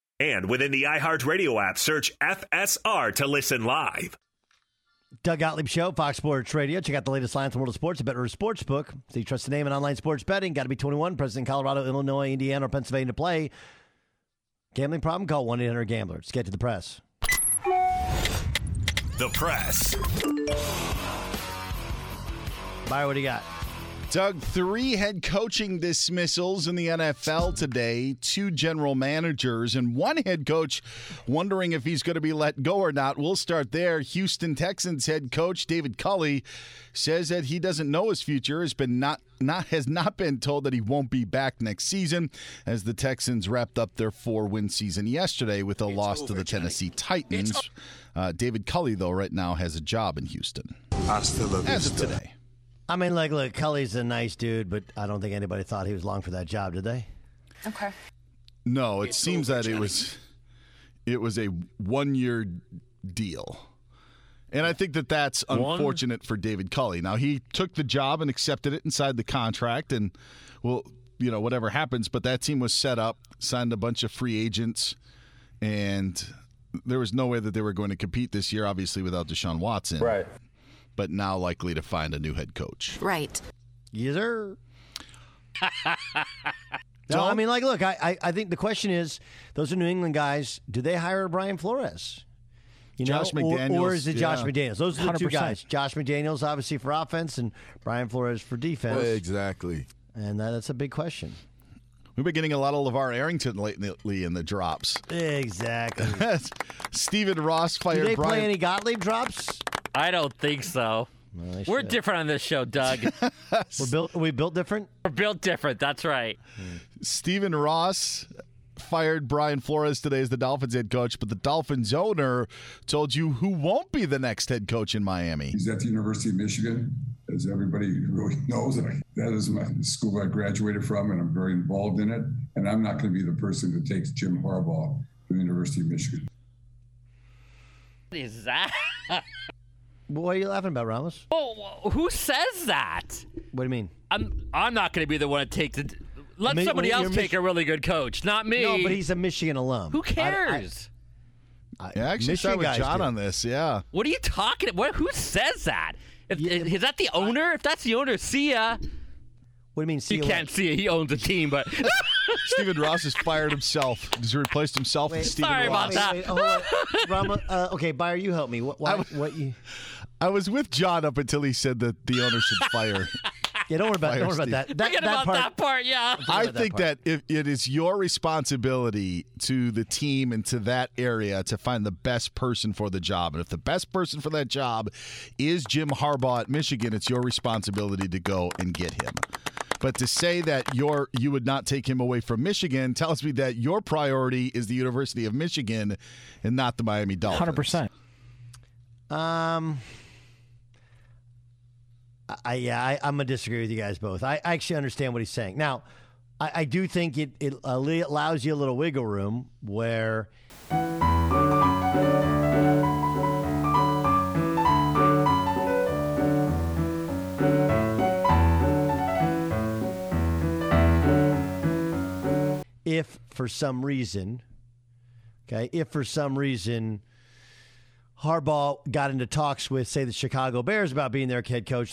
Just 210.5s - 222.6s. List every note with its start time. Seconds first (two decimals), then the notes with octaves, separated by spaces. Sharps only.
210.70 E3 F#5
211.01 E2 B5
211.31 D3 F#3 D6
211.51 D6
211.61 F#2 B5
211.82 F#5
211.92 D3 F#3
212.02 D5
212.22 D2 D5
212.43 E5
212.52 D3 F#3
212.62 F#5
212.83 D2 B5
213.03 B5
213.14 D3 F#3
213.23 B5
213.43 D2
213.64 D6
213.74 D3 F#3 B5
214.04 F#2 D6
214.35 E3
214.57 A5
214.64 D2 B5
214.95 D3 F#3 D6
215.26 F#2 B5
215.46 A5
215.56 F#3
215.67 B4
215.86 D2 D5
216.17 D3 F#3
216.47 E2
216.77 E3
217.08 F#2
217.38 D3 F#3
217.69 A2 E5
217.98 F#3 F#5
218.24 B5
218.29 E2 A5
218.59 D3 F#3
218.89 F#2 A5
218.99 F#5
219.08 E5
219.15 E3 F#5
219.51 A2
219.81 F#3
220.12 E2
220.41 E3
220.61 D5
220.71 E2 E5
221.02 D3 F#3
221.32 F#2
221.63 E3
221.92 F#2
222.23 D3 F#3